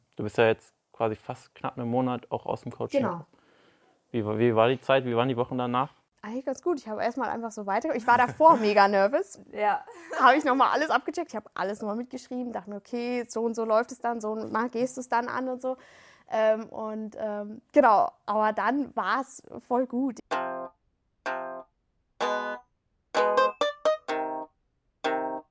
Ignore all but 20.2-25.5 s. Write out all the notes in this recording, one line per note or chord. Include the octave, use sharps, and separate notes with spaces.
C3 F3
C3 F3
B2 G#3 B3
B2 G#3 B3
C5
D5
D#5
C3 D#3
C3 D#3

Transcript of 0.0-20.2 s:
Du bist ja jetzt quasi fast knapp einen Monat auch aus dem Coaching. Genau. Wie, wie war die Zeit? Wie waren die Wochen danach? Eigentlich ganz gut. Ich habe erstmal einfach so weiter. Ich war davor mega nervös. Ja. Habe ich nochmal alles abgecheckt. Ich habe alles nochmal mitgeschrieben. Dachte mir, okay, so und so läuft es dann, so mal gehst du es dann an und so. Ähm, und ähm, genau, aber dann war es voll gut.